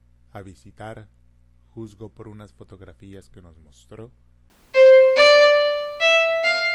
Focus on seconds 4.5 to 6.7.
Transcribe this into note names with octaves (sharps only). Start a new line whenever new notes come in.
C5
D5
E5
F5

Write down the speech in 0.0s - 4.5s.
a visitar, juzgo por unas fotografías que nos mostró,